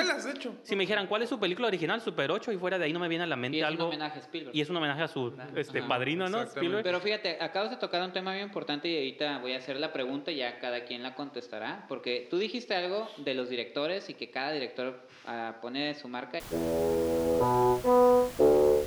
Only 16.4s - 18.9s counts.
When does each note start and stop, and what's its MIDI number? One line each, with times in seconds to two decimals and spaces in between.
16.52 17.40 40
17.40 17.72 47
17.85 18.20 59
18.38 18.79 38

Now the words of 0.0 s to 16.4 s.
secuelas, su- de hecho. Si me dijeran cuál es su película original, Super 8, y fuera de ahí no me viene a la mente Y es algo... un homenaje a Spielberg. Y es un homenaje a su este, Ajá. padrino, ¿no? Spielberg. Pero fíjate, acabas de tocar un tema bien importante y ahorita voy a hacer la pregunta y ya cada quien la contestará. Porque tú dijiste algo de los directores y que cada director ah, pone su marca.